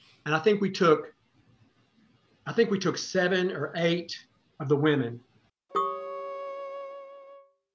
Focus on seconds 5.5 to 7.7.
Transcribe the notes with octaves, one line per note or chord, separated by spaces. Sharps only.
G4 C#5 C#6 D#6